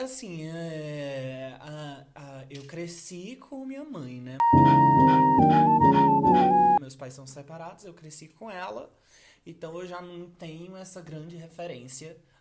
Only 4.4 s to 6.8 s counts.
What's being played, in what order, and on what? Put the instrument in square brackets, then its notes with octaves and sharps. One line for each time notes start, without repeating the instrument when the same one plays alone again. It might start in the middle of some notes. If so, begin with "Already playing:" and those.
Already playing: [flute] A#5
[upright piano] C#3 E3 G#3 B3 D#4
D#3 G3 C4
[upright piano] D#3 F#3 A#3 D4 [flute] G5
[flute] G#5
A5
[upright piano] D3 F3 G#3 C#4 [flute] A#5
[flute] A#5
A5
[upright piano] F#3 B3 D4 F4 [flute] A5
[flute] G#5
G5
G#5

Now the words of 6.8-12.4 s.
Meus pais são separados, eu cresci com ela. Então eu já não tenho essa grande referência,